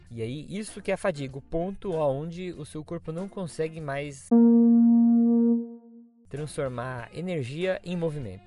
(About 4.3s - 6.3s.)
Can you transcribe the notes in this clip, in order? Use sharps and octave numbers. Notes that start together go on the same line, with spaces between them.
A#3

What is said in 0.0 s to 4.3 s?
E aí isso que é fadiga, o ponto onde o seu corpo não consegue mais